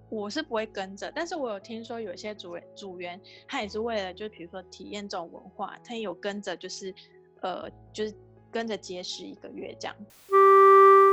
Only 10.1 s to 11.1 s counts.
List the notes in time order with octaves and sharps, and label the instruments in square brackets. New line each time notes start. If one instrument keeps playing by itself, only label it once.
[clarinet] G4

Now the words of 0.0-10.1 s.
我是不会跟着，但是我有听说有些组员组员他也是为了，就比如说体验这种文化，他也有跟着，就是呃，就是跟着节食一个月这样。